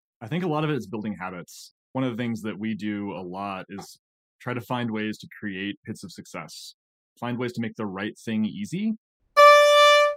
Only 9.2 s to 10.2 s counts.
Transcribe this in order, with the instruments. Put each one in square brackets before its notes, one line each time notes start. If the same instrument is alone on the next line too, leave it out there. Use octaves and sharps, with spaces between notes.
[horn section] D5